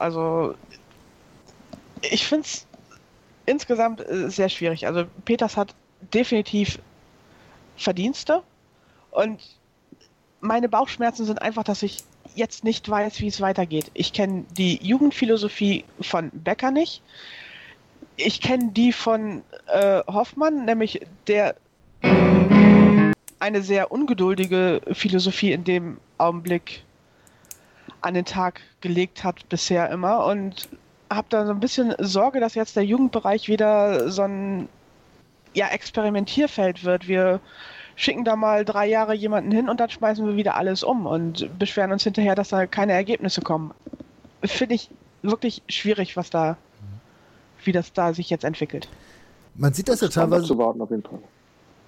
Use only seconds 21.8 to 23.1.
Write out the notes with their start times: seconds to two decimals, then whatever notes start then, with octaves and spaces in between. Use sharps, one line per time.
22.04 F2 D3 F#3 G3 B3
22.50 F2 D3 F#3 G#3 B3
22.97 D#3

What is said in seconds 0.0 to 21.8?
Also ich finde es insgesamt äh, sehr schwierig. Also Peters hat definitiv Verdienste und meine Bauchschmerzen sind einfach, dass ich jetzt nicht weiß, wie es weitergeht. Ich kenne die Jugendphilosophie von Becker nicht. Ich kenne die von äh, Hoffmann, nämlich der